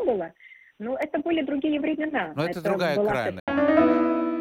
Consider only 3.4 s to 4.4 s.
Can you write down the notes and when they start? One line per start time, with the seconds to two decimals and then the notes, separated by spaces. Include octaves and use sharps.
3.48 C#4
3.57 D4
3.68 D#4
3.77 B3 E4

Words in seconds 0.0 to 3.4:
было– ну, это были другие времена. Но это, это другая была крайность.